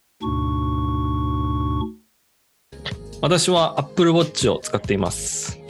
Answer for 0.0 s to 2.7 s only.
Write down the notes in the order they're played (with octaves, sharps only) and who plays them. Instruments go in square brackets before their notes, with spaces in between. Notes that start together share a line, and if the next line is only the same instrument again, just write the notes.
[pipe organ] D2 G#2 B2 D4 C#6